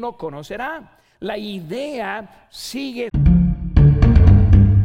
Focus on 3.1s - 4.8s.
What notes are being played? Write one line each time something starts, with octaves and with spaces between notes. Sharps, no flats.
D3
F3
D3
A#2
F2
G2
G2